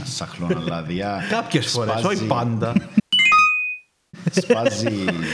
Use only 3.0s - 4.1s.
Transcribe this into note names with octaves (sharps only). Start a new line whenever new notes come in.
F#7
C7
D#7
D#6
D#7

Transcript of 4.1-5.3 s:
σπάζει,